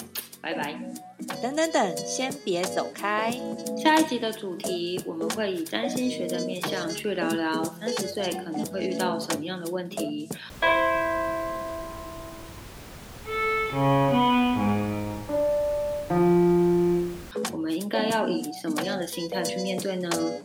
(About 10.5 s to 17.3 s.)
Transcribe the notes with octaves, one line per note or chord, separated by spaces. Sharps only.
E4 C5
A4
C#3
B3
G#2
D4
F3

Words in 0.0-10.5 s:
拜拜。等等等，先别走开。下一集的主题，我们会以占星学的面向去聊聊三十岁可能会遇到什么样的问题，